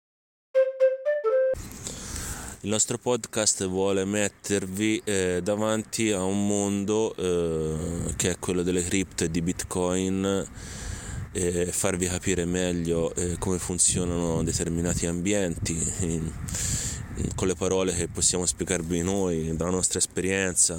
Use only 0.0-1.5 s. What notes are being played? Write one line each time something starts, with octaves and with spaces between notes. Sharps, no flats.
C5
C5
D5
A4
C5